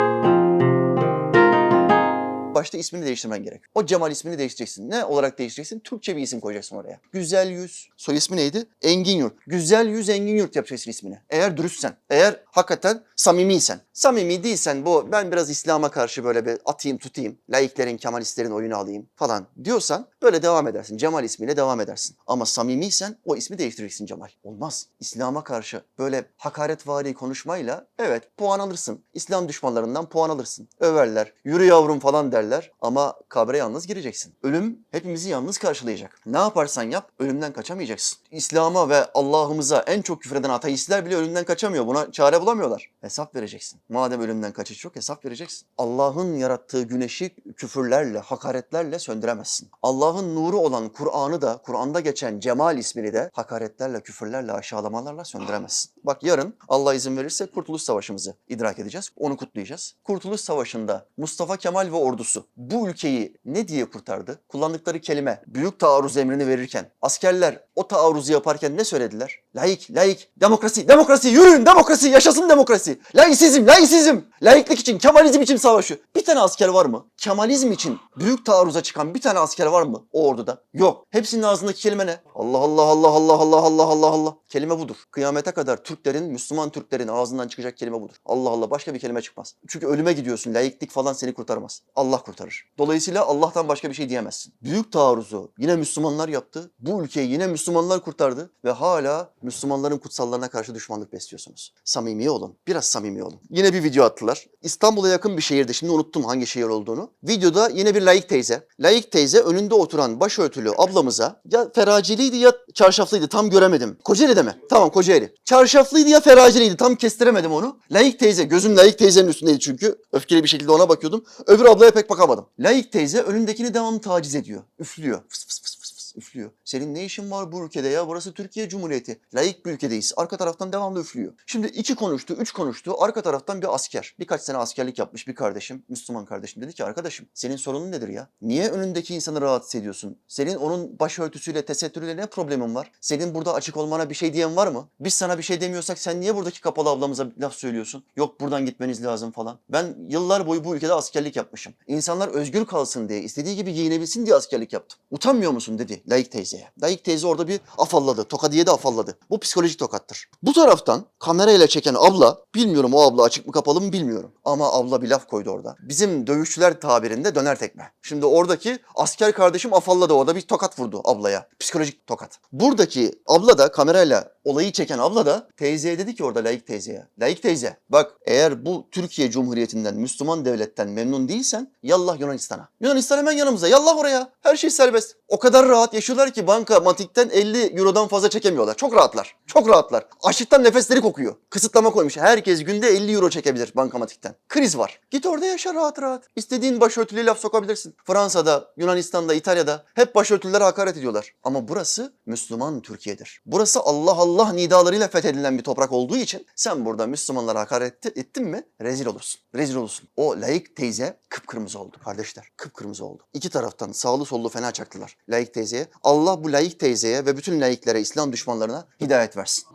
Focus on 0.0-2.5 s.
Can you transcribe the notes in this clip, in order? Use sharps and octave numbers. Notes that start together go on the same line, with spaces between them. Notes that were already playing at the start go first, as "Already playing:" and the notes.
Already playing: A#2 G#4 C5
F3 C4 D#4
C3
D#3 C4
G#2 F4 A#4
D#4
F3 C4 F4
D#4 G#4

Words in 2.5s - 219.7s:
başta ismini değiştirmen gerek. O Cemal ismini değiştireceksin. Ne olarak değiştireceksin? Türkçe bir isim koyacaksın oraya. Güzel Yüz. Soy ismi neydi? Engin Yurt. Güzel Yüz Engin Yurt yapacaksın ismini. Eğer dürüstsen, eğer hakikaten samimiysen. Samimi değilsen bu ben biraz İslam'a karşı böyle bir atayım tutayım, laiklerin, kemalistlerin oyunu alayım falan diyorsan böyle devam edersin. Cemal ismiyle devam edersin. Ama samimiysen o ismi değiştireceksin Cemal. Olmaz. İslam'a karşı böyle hakaretvari konuşmayla evet puan alırsın. İslam düşmanlarından puan alırsın. Överler, yürü yavrum falan derler ama kabre yalnız gireceksin. Ölüm hepimizi yalnız karşılayacak. Ne yaparsan yap ölümden kaçamayacaksın. İslam'a ve Allah'ımıza en çok küfreden ateistler bile ölümden kaçamıyor. Buna çare bulamıyorlar. Hesap vereceksin. Madem ölümden kaçış yok hesap vereceksin. Allah'ın yarattığı güneşi küfürlerle, hakaretlerle söndüremezsin. Allah'ın nuru olan Kur'an'ı da, Kur'an'da geçen Cemal ismini de hakaretlerle, küfürlerle, aşağılamalarla söndüremezsin. Bak yarın Allah izin verirse Kurtuluş Savaşı'mızı idrak edeceğiz. Onu kutlayacağız. Kurtuluş Savaşı'nda Mustafa Kemal ve ordusu bu ülkeyi ne diye kurtardı? Kullandıkları kelime büyük taarruz emrini verirken askerler o taarruzu yaparken ne söylediler? Laik, laik, demokrasi, demokrasi, yürüyün demokrasi, yaşasın demokrasi. Laisizm, laisizm. Laiklik için, Kemalizm için savaşıyor. Bir tane asker var mı? Kemalizm için büyük taarruza çıkan bir tane asker var mı o orduda? Yok. Hepsinin ağzındaki kelime ne? Allah Allah Allah Allah Allah Allah Allah Allah. Kelime budur. Kıyamete kadar Türklerin, Müslüman Türklerin ağzından çıkacak kelime budur. Allah Allah başka bir kelime çıkmaz. Çünkü ölüme gidiyorsun. Laiklik falan seni kurtarmaz. Allah kurtarır. Dolayısıyla Allah'tan başka bir şey diyemezsin. Büyük taarruzu yine Müslümanlar yaptı. Bu ülkeyi yine Müslümanlar kurtardı ve hala Müslümanların kutsallarına karşı düşmanlık besliyorsunuz. Samimi olun. Biraz samimi olun. Yine bir video attılar. İstanbul'a yakın bir şehirde. Şimdi unuttum hangi şehir olduğunu. Videoda yine bir layık teyze. Layık teyze önünde oturan başörtülü ablamıza ya feraciliydi ya çarşaflıydı tam göremedim. Kocaeli'de mi? Tamam Kocaeli. Çarşaflıydı ya feraciliydi tam kestiremedim onu. Layık teyze gözüm layık teyzenin üstündeydi çünkü. Öfkeli bir şekilde ona bakıyordum. Öbür ablaya pek bakamadım. Layık teyze önündekini devamlı taciz ediyor. Üflüyor. Fıs fıs fıs üflüyor. Senin ne işin var bu ülkede ya? Burası Türkiye Cumhuriyeti. Layık bir ülkedeyiz. Arka taraftan devamlı üflüyor. Şimdi iki konuştu, üç konuştu. Arka taraftan bir asker. Birkaç sene askerlik yapmış bir kardeşim. Müslüman kardeşim dedi ki arkadaşım senin sorunun nedir ya? Niye önündeki insanı rahatsız ediyorsun? Senin onun başörtüsüyle, tesettürüyle ne problemin var? Senin burada açık olmana bir şey diyen var mı? Biz sana bir şey demiyorsak sen niye buradaki kapalı ablamıza laf söylüyorsun? Yok buradan gitmeniz lazım falan. Ben yıllar boyu bu ülkede askerlik yapmışım. İnsanlar özgür kalsın diye, istediği gibi giyinebilsin diye askerlik yaptım. Utanmıyor musun dedi layık teyzeye. Layık teyze orada bir afalladı. Toka diye de afalladı. Bu psikolojik tokattır. Bu taraftan kamerayla çeken abla, bilmiyorum o abla açık mı kapalı mı bilmiyorum. Ama abla bir laf koydu orada. Bizim dövüşçüler tabirinde döner tekme. Şimdi oradaki asker kardeşim afalladı orada bir tokat vurdu ablaya. Psikolojik tokat. Buradaki abla da kamerayla olayı çeken abla da teyzeye dedi ki orada layık teyzeye. Layık teyze bak eğer bu Türkiye Cumhuriyeti'nden Müslüman devletten memnun değilsen yallah Yunanistan'a. Yunanistan hemen yanımıza yallah oraya. Her şey serbest. O kadar rahat yaşıyorlar ki banka matikten 50 eurodan fazla çekemiyorlar. Çok rahatlar. Çok rahatlar. Açlıktan nefesleri kokuyor. Kısıtlama koymuş. Herkes günde 50 euro çekebilir bankamatikten. Kriz var. Git orada yaşa rahat rahat. İstediğin başörtülü laf sokabilirsin. Fransa'da, Yunanistan'da, İtalya'da hep başörtülülere hakaret ediyorlar. Ama burası Müslüman Türkiye'dir. Burası Allah Allah nidalarıyla fethedilen bir toprak olduğu için sen burada Müslümanlara hakaret etti- ettin mi rezil olursun. Rezil olursun. O layık teyze kıpkırmızı oldu kardeşler. Kıpkırmızı oldu. İki taraftan sağlı sollu fena çaktılar layık teyzeye. Allah bu layık teyzeye ve bütün laiklere, İslam düşmanlarına hidayet versin.